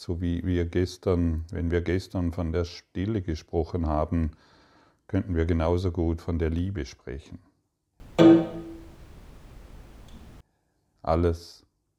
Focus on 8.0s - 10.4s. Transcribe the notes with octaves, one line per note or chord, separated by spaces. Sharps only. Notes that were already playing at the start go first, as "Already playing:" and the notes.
E2 A2 D#3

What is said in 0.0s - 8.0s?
so wie wir gestern, wenn wir gestern von der Stille gesprochen haben, könnten wir genauso gut von der Liebe sprechen.